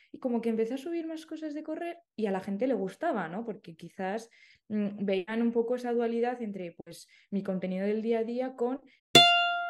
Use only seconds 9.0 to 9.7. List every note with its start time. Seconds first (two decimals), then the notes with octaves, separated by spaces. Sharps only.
9.15 F5